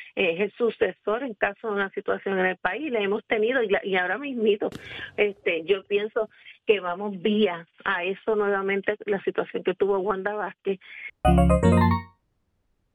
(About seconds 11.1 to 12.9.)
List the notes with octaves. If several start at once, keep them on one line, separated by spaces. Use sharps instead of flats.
C#2 C#3 F3 D#5 F#5
C#5 F5
C5 D#5
F#2 F3 A#3 A#4 C#5
C5 D#5
A#5
A5 C6
A#5 C#6